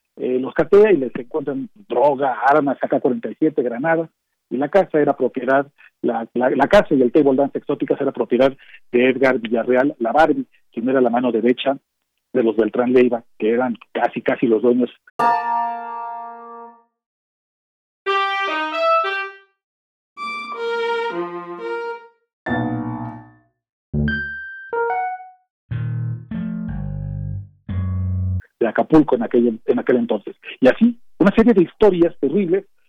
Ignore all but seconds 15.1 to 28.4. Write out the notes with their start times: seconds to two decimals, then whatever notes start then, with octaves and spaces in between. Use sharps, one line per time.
15.19 A#3 A5
18.07 G4
18.48 D#4
18.73 E5
19.05 G4
20.18 D6
20.55 A#4
21.13 F3
21.61 A#4
22.46 B1 A#2 B3 F5 F#5 A6
23.94 D2
24.08 G6
24.73 A#4
24.90 F#5
25.71 A#2 D#3
26.31 F3 A3
26.68 G1
27.69 F#2 G#3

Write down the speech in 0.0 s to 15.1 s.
eh, los catea y les encuentran droga, armas, AK-47, granadas, y la casa era propiedad, la, la, casa y el table dance exóticas era propiedad de Edgar Villarreal, la Barbie, quien era la mano derecha de los Beltrán Leiva, que eran casi casi los dueños